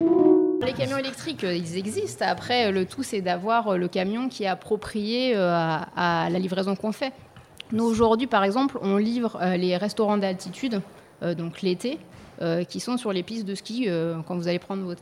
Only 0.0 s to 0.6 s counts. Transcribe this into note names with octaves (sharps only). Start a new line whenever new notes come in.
E4
F4
F#4
D#4
F#4